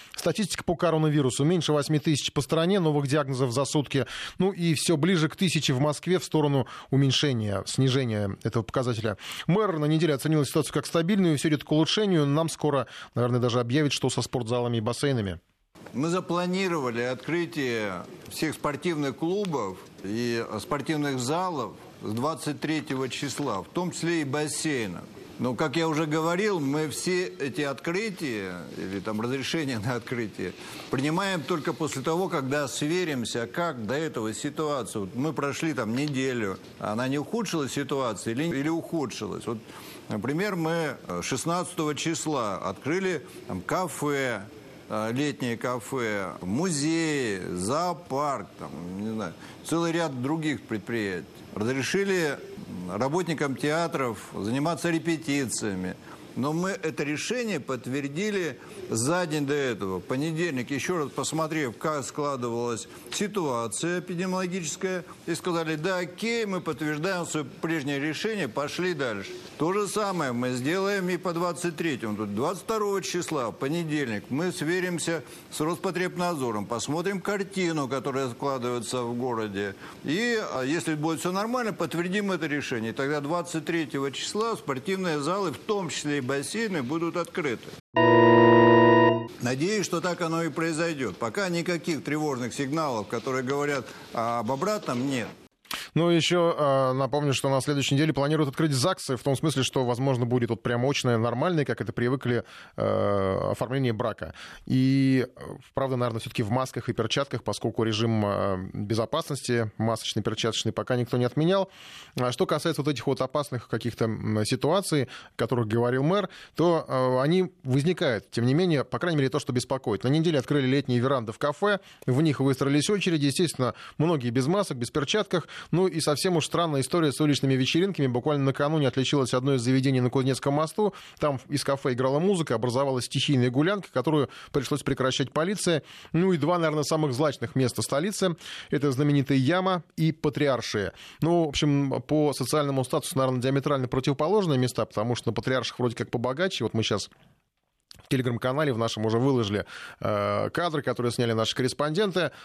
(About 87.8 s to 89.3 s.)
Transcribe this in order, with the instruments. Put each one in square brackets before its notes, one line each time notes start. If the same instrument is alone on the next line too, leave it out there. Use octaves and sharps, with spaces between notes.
[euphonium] A#2 [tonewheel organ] E4 B4 A#5